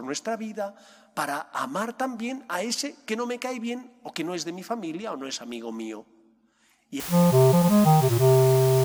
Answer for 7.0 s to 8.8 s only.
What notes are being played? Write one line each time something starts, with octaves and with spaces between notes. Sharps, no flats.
F3
C3
F3
F3
G#3
D#3
C3
A#2
C3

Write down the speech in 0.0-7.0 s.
nuestra vida, para amar también a ese que no me cae bien o que no es de mi familia o no es amigo mío. Y